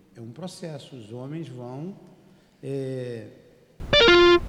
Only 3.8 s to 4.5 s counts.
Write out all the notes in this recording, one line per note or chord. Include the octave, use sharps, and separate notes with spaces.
D5
A#4
F4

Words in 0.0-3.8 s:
é um processo. Os homens vão é,